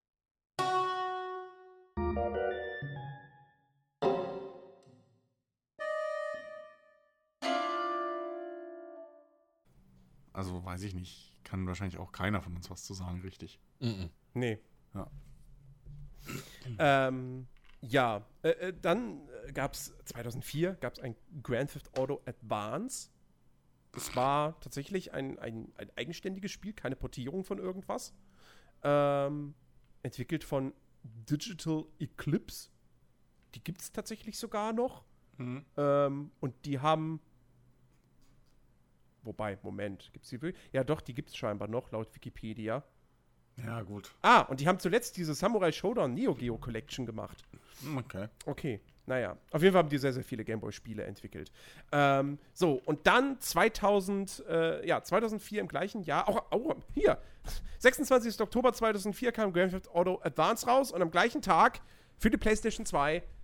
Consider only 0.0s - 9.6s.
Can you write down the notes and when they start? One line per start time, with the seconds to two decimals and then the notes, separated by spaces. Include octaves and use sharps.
0.59 F#4
1.97 D#2 G#3 F4 A#5 D6
2.16 A#4 D5 F5
2.34 F#4 A#4 B4 D5 F5 F#5
2.51 A6
2.82 C#3
2.96 G#5
4.02 C#3 F#3 G3 C4
5.80 D5 D#5
7.42 D4 E4 F4 D5